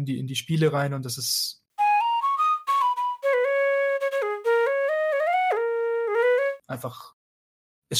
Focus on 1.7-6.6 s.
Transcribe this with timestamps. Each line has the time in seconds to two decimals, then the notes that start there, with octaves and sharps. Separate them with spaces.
1.79 G#5
2.01 A#5
2.22 C#6
2.38 D#6
2.68 C#6
2.82 B5
2.97 B5
3.23 C#5
3.33 B4
3.45 C#5
4.01 C#5
4.12 C#5
4.22 G#4
4.45 A#4
4.67 C#5
4.89 D#5
5.13 C#5
5.20 D#5
5.27 F5
5.33 F#5
5.52 G#4
5.57 A#4
6.08 G#4
6.15 A#4
6.23 B4
6.38 C#5